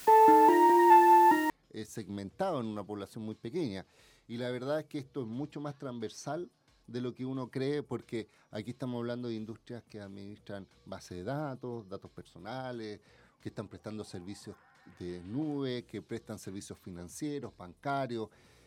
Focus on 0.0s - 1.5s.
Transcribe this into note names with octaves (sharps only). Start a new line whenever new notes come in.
A4 A5
D#4
F4 A#5
F4
A#5
A5
D#4 A#5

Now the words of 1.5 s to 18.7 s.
eh, segmentado en una población muy pequeña. Y la verdad es que esto es mucho más transversal de lo que uno cree, porque aquí estamos hablando de industrias que administran bases de datos, datos personales, que están prestando servicios de nube, que prestan servicios financieros, bancarios,